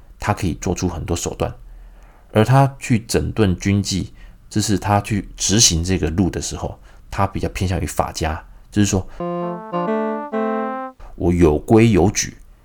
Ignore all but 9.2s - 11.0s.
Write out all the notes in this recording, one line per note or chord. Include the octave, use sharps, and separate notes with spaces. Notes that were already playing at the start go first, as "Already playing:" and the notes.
Already playing: F3
A3
F3 D4
A3
A3 C4